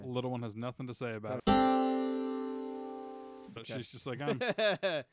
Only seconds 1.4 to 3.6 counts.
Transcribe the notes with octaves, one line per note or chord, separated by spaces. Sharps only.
C4 D4 G4 A4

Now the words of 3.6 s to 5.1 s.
Okay. it. She's just like I'm